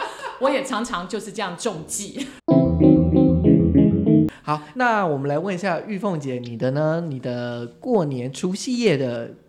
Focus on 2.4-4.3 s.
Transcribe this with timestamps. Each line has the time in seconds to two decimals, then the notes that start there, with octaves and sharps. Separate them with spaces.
2.48 C#3 E3 C4 E4
2.65 E2
2.80 D#3 F#3 C4
2.96 E2
3.12 D#3 F#3 C4
3.28 E2
3.44 C#3 E3 G#3
3.59 E2
3.75 C#3 E3 G#3
3.91 F#2
4.06 D#3 A3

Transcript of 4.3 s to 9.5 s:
好，那我们来问一下玉凤姐，你的呢？你的过年除夕夜的